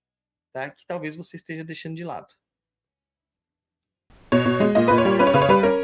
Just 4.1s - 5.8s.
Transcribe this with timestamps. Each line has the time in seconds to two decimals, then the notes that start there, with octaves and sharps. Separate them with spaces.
4.32 B2 C#5
4.46 B2
4.60 G#3
4.75 A#2 D#5
4.88 A#2 B4
4.98 C#5
5.05 G3
5.19 C#4 B4
5.27 C#5
5.34 C#3 B4
5.42 C#5
5.49 G3 B4
5.63 C#4 A#4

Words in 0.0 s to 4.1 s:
Tá? Que talvez você esteja deixando de lado.